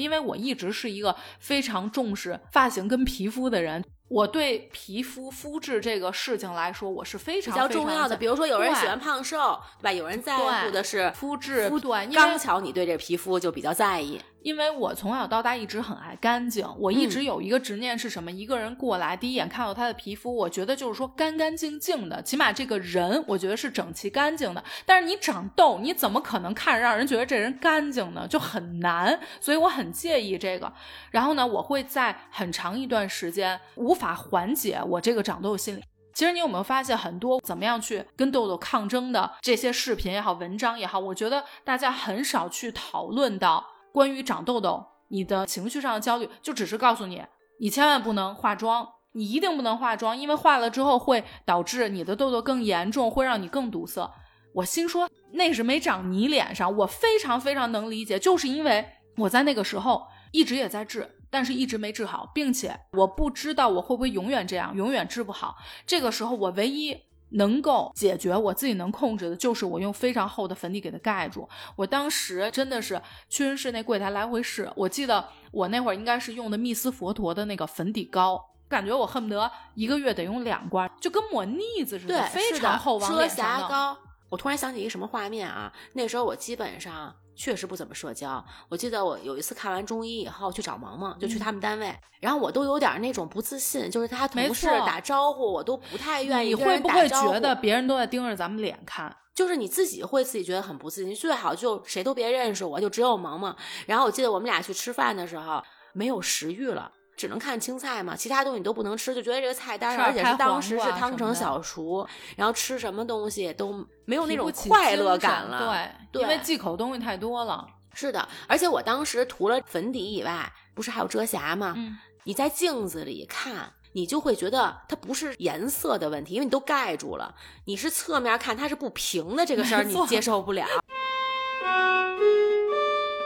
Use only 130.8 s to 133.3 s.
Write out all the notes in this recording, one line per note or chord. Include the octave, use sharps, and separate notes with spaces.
C5
F#4
G#4
D5